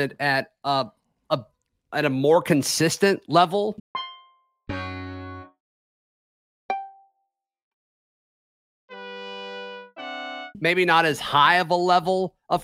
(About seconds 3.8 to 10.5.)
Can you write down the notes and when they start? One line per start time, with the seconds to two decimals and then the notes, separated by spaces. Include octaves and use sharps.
3.95 C6
4.69 F#2 F#3 C#4 D#4
6.70 G5
8.91 G3 B4
9.97 C4 D4 E5 F#5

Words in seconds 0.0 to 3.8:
it at a, a at a more consistent level,